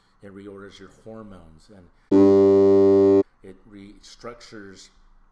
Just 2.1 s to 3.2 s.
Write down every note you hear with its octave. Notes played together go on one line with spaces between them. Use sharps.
G2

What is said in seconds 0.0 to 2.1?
it reorders your hormones, and